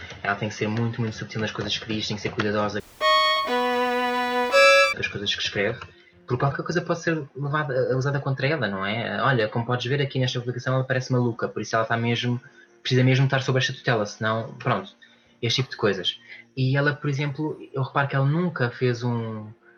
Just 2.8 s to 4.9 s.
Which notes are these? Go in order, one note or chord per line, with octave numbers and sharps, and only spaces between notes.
D#5 C#6
B3 B4
C#5 D6 E6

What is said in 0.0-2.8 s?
Ela tem que ser muito, muito subtil nas coisas que diz, tem que ser cuidadosa